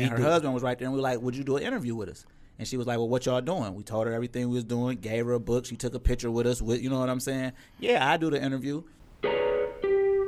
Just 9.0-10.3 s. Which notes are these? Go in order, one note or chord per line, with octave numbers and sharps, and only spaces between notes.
G#4 B4 C#5 D5 A#5
G4